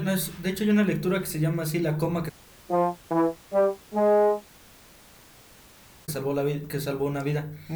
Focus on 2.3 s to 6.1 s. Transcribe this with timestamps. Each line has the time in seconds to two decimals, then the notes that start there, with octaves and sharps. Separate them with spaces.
2.70 F3
3.11 E3
3.52 G3
3.93 G#3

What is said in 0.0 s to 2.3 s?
la- de hecho, hay una lectura que se llama así La coma que